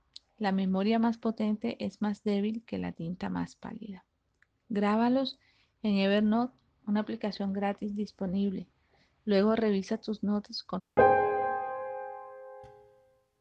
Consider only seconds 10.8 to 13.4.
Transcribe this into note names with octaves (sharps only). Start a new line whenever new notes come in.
G#4 C5 G5